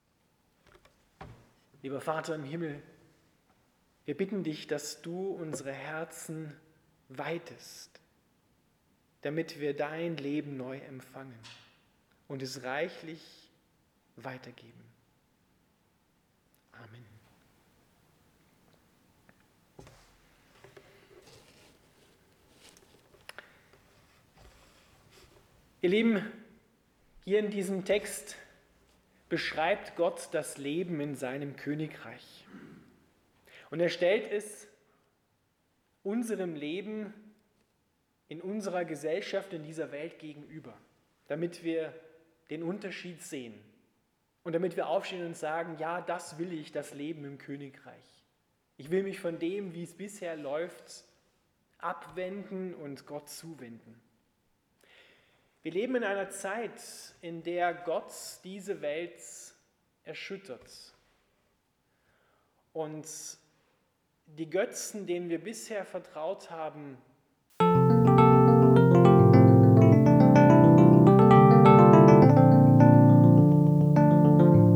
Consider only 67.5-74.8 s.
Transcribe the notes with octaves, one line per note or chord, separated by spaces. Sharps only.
F3 A4
C3
A#3
C3 G4
A#3 A4
C3
A#3
C3
F3 A#4
F3 F4
A3 G4
A2
A2 C4
A3
A3
A3 E4
C3 D4
E3 D4
G3 C4
C3 D4
C3 E4
E3
G3 F4
C3
G3 G4
A#3 A4
G4
D3
A#3
G3 A4
G3 F4
D3 E4
D3 D4
A#2 C4
D4
F3 C4
A#3
A#2
A#2 D4
A#2
F3
F3
D3
D3
D3
D3
A3 D4
F3
D3
F3
A2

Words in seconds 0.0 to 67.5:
Lieber Vater im Himmel, wir bitten dich, dass du unsere Herzen weitest, damit wir dein Leben neu empfangen und es reichlich weitergeben. Amen. Ihr Lieben, hier in diesem Text beschreibt Gott das Leben in seinem Königreich. Und er stellt es unserem Leben in unserer Gesellschaft, in dieser Welt gegenüber, damit wir den Unterschied sehen und damit wir aufstehen und sagen, ja, das will ich, das Leben im Königreich. Ich will mich von dem, wie es bisher läuft, abwenden und Gott zuwenden. Wir leben in einer Zeit, in der Gott diese Welt erschüttert. Und die Götzen, denen wir bisher vertraut haben,